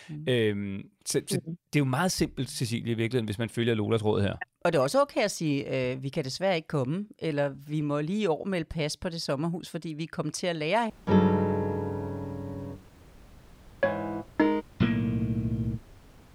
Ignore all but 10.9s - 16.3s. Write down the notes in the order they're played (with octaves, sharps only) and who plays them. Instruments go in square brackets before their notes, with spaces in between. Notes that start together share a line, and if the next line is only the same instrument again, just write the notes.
[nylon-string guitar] G2 C#3 F#3 G#3 D#4 A4
[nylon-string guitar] G#2 E3 [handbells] C#5
[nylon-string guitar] G#3 A#4 [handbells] D#4
[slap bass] B1 A2 D#3 A#3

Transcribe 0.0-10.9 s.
Mm. Øhm, så, så mm-hmm. det er jo meget simpelt, Cecilie, i virkeligheden, hvis man følger Lolas råd her. Og det er også okay at sige, øh, vi kan desværre ikke komme, eller vi må lige i år melde pas på det sommerhus, fordi vi kommer til at lære